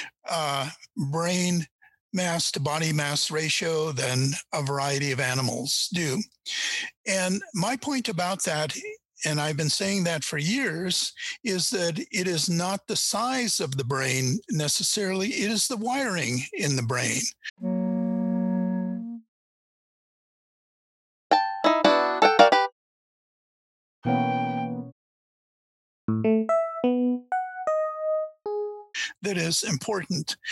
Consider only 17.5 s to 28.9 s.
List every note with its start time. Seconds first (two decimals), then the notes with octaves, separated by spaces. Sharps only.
17.61 F#3 A#3
21.31 G5 A5
21.64 D#4 E4
21.84 B3 D4 E4 F#4 B4
22.22 A4 F#5 G5
22.39 F#4 A#4 D5 F5 G5
22.52 G4 B4
24.05 B2 E3 A#3 B3 C#4 C#5 G5
26.08 A2
26.24 A3
26.49 E5
26.84 B3
27.32 F#5
27.67 D#5
28.46 G#4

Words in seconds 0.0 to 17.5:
uh, brain mass to body mass ratio than a variety of animals do. And my point about that and I've been saying that for years, is that it is not the size of the brain necessarily, it is the wiring in the brain